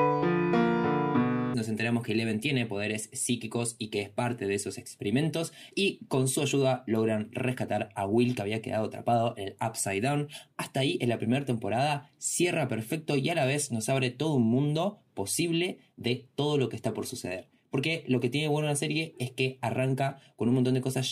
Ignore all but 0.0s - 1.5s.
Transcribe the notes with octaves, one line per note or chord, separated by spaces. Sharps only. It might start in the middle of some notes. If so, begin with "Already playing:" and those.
Already playing: D3 B4
F3
A#3
D3
B2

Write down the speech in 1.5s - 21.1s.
Nos enteramos que Eleven tiene poderes psíquicos y que es parte de esos experimentos. Y con su ayuda logran rescatar a Will que había quedado atrapado en el Upside Down. Hasta ahí en la primera temporada cierra perfecto y a la vez nos abre todo un mundo posible de todo lo que está por suceder. Porque lo que tiene bueno la serie es que arranca con un montón de cosas